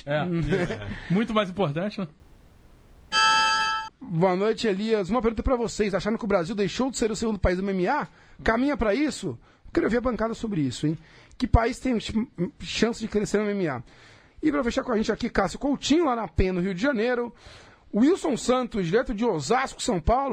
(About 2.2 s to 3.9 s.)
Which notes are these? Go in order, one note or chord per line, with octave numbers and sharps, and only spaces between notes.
A5 E6 G6 G#6